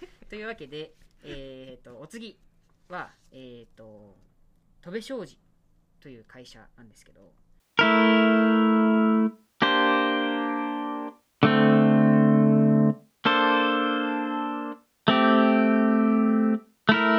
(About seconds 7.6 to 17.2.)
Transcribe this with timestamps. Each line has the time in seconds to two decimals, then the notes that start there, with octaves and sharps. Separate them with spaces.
7.79 A3 E4 A#4
9.62 A#3 D4 G4 C5
11.43 D3 A3 C4
13.25 A#3 D4 A4 C5
15.08 A3 C4 G4
16.89 A3 E4 A#4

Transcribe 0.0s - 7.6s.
というわけで、えっ、と、お次は、えっ、と、戸部商事という会社なんですけど、